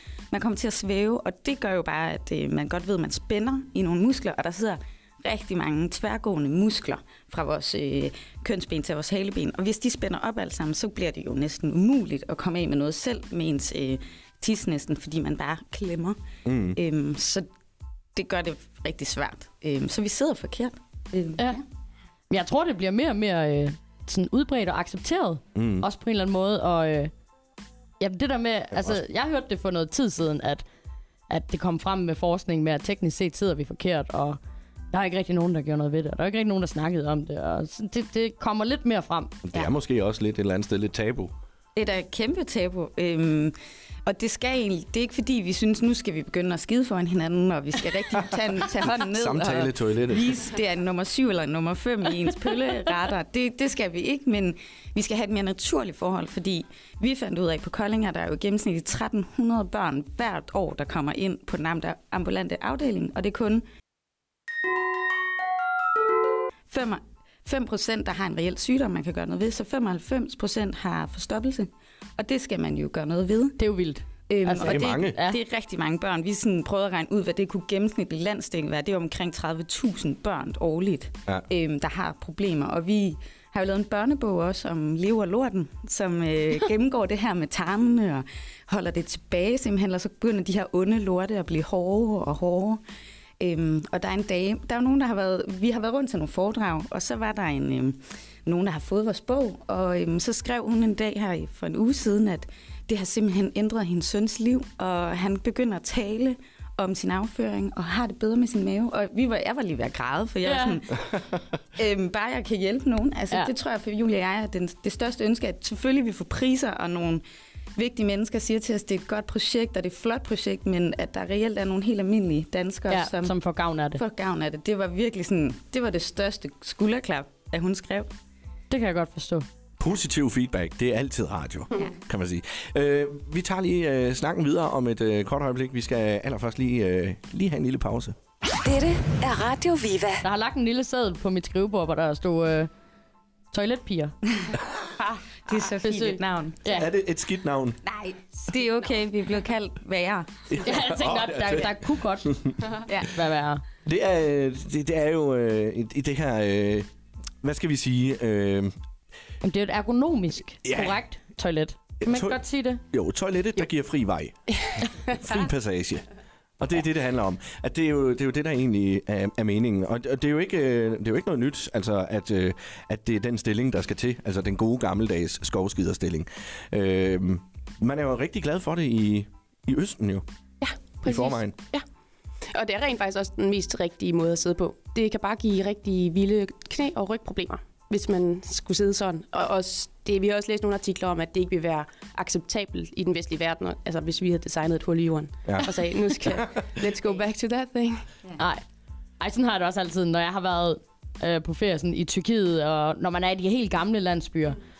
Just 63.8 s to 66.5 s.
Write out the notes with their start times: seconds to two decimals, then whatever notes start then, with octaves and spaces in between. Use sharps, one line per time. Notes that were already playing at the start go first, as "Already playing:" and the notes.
64.48 A#6
64.64 F#4
64.76 B5
64.94 A#6
65.10 C#6
65.39 F#5
65.59 F6
65.79 E6
65.96 A4
66.09 F#4
66.24 C5